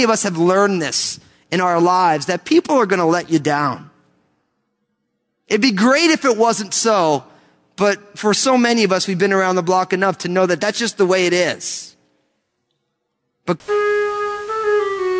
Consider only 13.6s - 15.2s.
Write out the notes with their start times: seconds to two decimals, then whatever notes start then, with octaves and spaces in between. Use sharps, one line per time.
13.68 G#4
14.48 A4
14.64 G#4
14.80 G4
14.95 G4
14.99 F#4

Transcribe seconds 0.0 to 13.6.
of us have learned this in our lives that people are going to let you down. It'd be great if it wasn't so, but for so many of us, we've been around the block enough to know that that's just the way it is. But